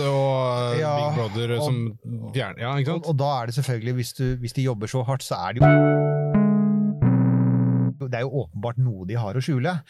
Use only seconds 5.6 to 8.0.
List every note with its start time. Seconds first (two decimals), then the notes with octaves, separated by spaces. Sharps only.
5.61 D3 E5 F#5
6.34 G#3
7.02 B2 F#3 C4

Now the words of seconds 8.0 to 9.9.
jo, det er jo åpenbart noe de har å skjule.